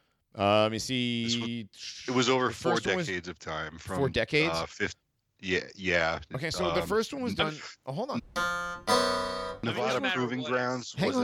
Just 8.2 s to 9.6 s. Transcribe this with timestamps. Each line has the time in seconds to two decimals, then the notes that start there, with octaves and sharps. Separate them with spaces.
8.36 F3
8.88 F#2 B3 C5 F#5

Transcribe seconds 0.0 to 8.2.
Uh, let me see. It was over four four first one was- decades of time. From Four decades? Uh, fifth, yeah, yeah. Okay, so the Um, first one was done. Oh, hold on.